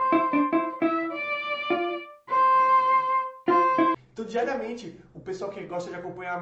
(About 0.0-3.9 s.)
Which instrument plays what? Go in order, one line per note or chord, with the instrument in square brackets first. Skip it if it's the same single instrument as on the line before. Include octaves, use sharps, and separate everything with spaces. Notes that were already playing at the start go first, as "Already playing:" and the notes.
Already playing: [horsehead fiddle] C5
[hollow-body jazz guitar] E4
D4
[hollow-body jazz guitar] E4 [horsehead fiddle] C5
[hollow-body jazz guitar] E4 [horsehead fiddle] E5
[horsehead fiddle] D5
[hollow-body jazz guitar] F4
[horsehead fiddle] C5
[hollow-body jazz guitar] F4 [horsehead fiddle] C5
[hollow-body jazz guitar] E4